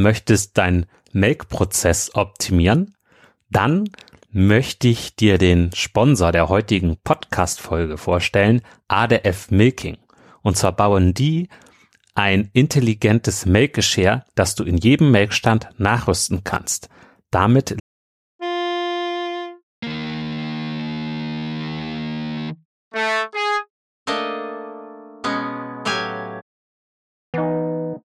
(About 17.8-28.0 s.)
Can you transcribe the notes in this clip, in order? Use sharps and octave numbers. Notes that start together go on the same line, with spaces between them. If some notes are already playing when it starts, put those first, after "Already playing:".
F4
D#3 A#3
A3
G#4
A3 A#3 D4 D#5
B2 G#3 B3 C#4
A2 F#3 G4 F5 G#5
E3 B3 D#4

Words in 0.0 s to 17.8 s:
möchtest deinen Melkprozess optimieren? Dann möchte ich dir den Sponsor der heutigen Podcast-Folge vorstellen, ADF Milking. Und zwar bauen die ein intelligentes Melkgeschirr, das du in jedem Melkstand nachrüsten kannst. Damit